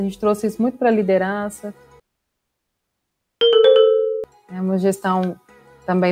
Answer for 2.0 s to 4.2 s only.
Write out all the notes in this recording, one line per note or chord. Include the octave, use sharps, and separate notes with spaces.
A#4
A4
C5
A4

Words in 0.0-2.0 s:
gente trouxe isso muito para a liderança,